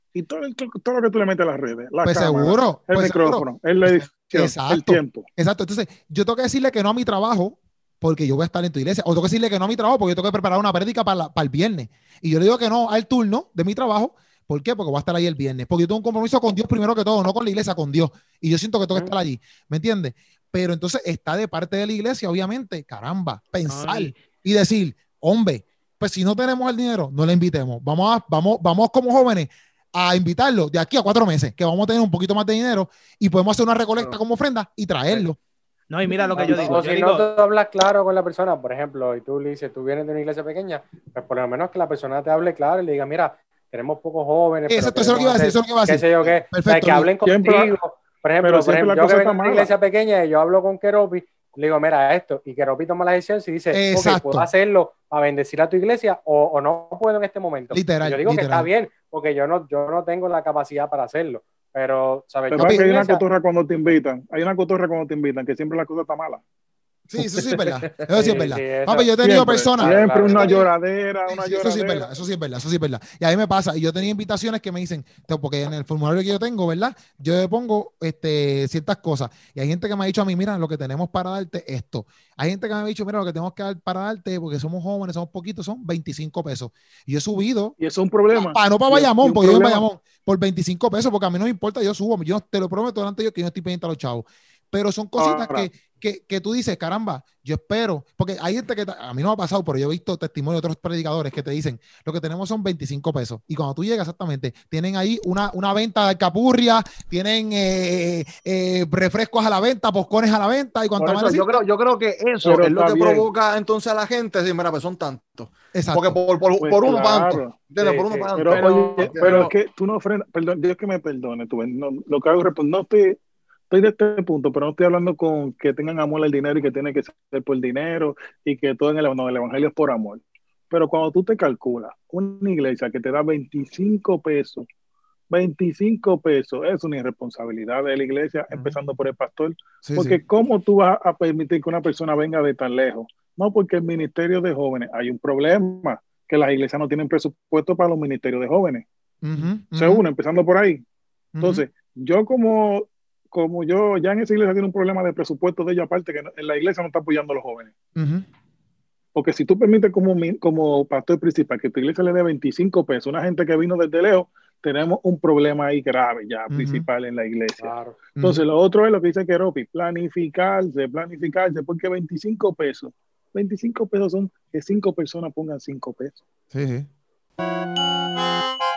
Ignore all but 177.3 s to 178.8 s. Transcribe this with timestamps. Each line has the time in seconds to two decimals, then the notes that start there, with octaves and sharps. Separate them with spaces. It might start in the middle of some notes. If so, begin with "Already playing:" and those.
177.39 F3 E4 C#5 F#5
177.76 C#4 F#7
178.17 C4 G#4
178.60 C5 F5 G5 G#5